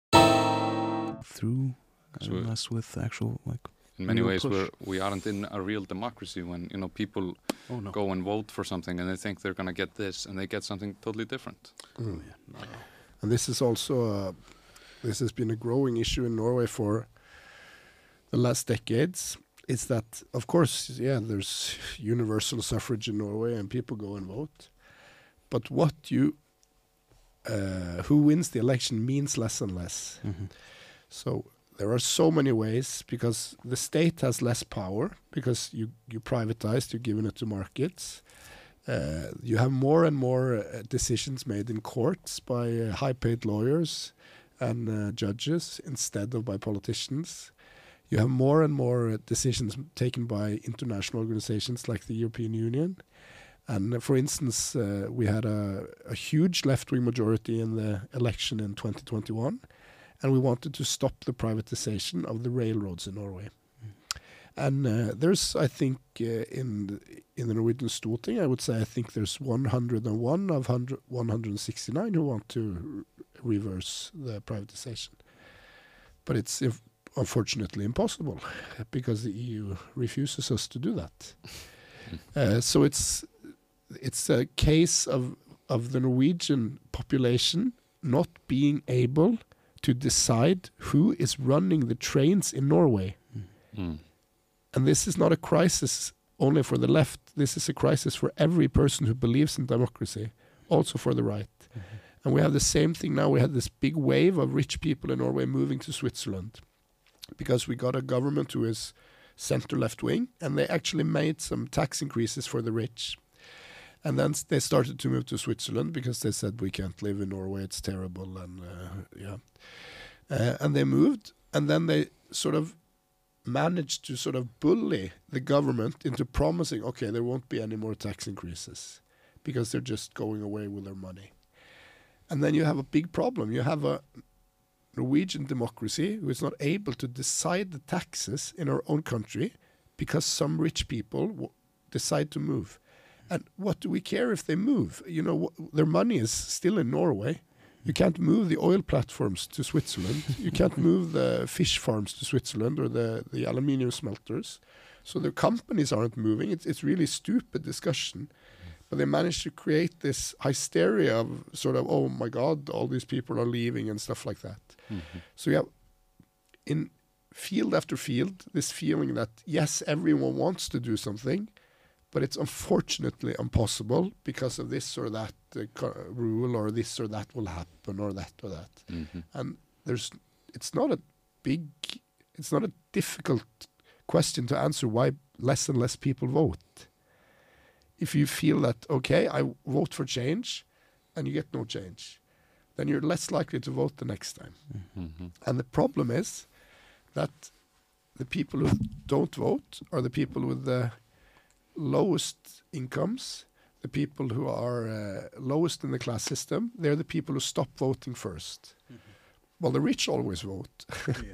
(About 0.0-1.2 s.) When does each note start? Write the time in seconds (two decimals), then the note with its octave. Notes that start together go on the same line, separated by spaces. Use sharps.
0.13 A2 D#3 C4 A4 E5 A#5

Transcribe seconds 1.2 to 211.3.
through So- unless with actual like. In many ways, push. we're, we aren't in a real democracy when you know people Oh no! go and vote for something and they think they're going to get this and they get something totally different. Mm. Oh, yeah, not at all. And this is also uh, this has been a growing issue in Norway for the last decades. Is that of course, yeah, there's universal suffrage in Norway and people go and vote, but what you uh, who wins the election means less and less. Mhm. So there are so many ways because the state has less power because you you privatized, you're giving it to markets. Uh, you have more and more uh, decisions made in courts by uh, high-paid lawyers and uh, judges instead of by politicians. You have more and more uh, decisions taken by international organizations like the European Union. And uh, for instance, uh, we had a, a huge left-wing majority in the election in 2021, and we wanted to stop the privatization of the railroads in Norway. And uh, there's, I think, uh, in the, in the Norwegian Storting, I would say, I think there's 101 of 100, 169 who want to r- reverse the privatization. But it's if, unfortunately impossible because the EU refuses us to do that. Uh, so it's it's a case of of the Norwegian population not being able to decide who is running the trains in Norway. Mm. And this is not a crisis only for the left. This is a crisis for every person who believes in democracy, also for the right. And we have the same thing now. We had this big wave of rich people in Norway moving to Switzerland because we got a government who is center left wing, and they actually made some tax increases for the rich. And then they started to move to Switzerland because they said we can't live in Norway; it's terrible. And uh, yeah, uh, and they moved, and then they sort of managed to sort of bully the government into promising, okay, there won't be any more tax increases because they're just going away with their money. And then you have a big problem. You have a Norwegian democracy who is not able to decide the taxes in our own country because some rich people decide to move. And what do we care if they move? You know, their money is still in Norway. You can't move the oil platforms to Switzerland. you can't move the fish farms to Switzerland or the, the aluminium smelters. So the companies aren't moving. It's, it's really stupid discussion. But they managed to create this hysteria of sort of, oh my God, all these people are leaving and stuff like that. Mhm. So yeah, in field after field this feeling that yes, everyone wants to do something, but it's unfortunately impossible because of this or that uh, rule or this or that will happen or that or that. Mhm. And there's it's not a big it's not a difficult question to answer why less and less people vote. If you feel that okay, I vote for change and you get no change, then you're less likely to vote the next time. Mhm. And the problem is that the people who don't vote are the people with the lowest incomes, the people who are uh, lowest in the class system. They're the people who stop voting 1st Well, the rich always vote.